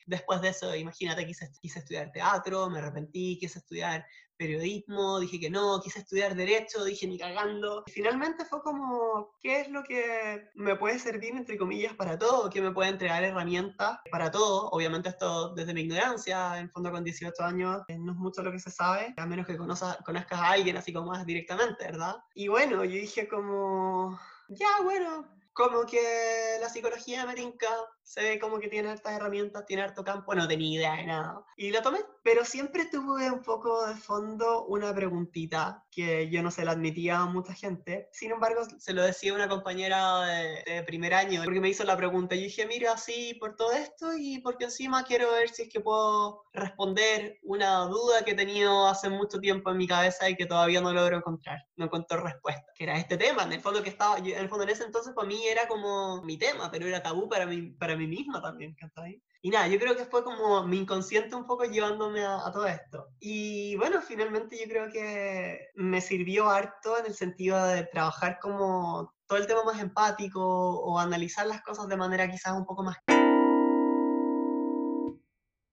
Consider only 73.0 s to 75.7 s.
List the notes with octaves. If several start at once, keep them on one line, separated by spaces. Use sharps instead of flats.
C4 D4 E4 A#4 A#5 B5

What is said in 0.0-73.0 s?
Después de eso, imagínate, quise, quise estudiar teatro, me arrepentí, quise estudiar periodismo, dije que no, quise estudiar derecho, dije ni cagando. finalmente fue como, ¿qué es lo que me puede servir, entre comillas, para todo? ¿Qué me puede entregar herramientas para todo? Obviamente esto desde mi ignorancia, en fondo con 18 años eh, no es mucho lo que se sabe, a menos que conozcas, conozcas a alguien así como más directamente, ¿verdad? Y bueno, yo dije como, ya bueno, como que la psicología me tinca, se ve como que tiene hartas herramientas, tiene harto campo, no tenía idea de nada. Y lo tomé, pero siempre tuve un poco de fondo una preguntita que yo no se la admitía a mucha gente. Sin embargo, se lo decía una compañera de, primer año, porque me hizo la pregunta. Y dije, mira, sí, por todo esto y porque encima quiero ver si es que puedo responder una duda que he tenido hace mucho tiempo en mi cabeza y que todavía no logro encontrar. No encontré respuesta, que era este tema. En el fondo que estaba, en el fondo en ese entonces para mí era como mi tema, pero era tabú para mí, para mí misma también, ahí y nada, yo creo que fue como mi inconsciente un poco llevándome a, todo esto. Y bueno, finalmente yo creo que me sirvió harto en el sentido de trabajar como todo el tema más empático o analizar las cosas de manera quizás un poco más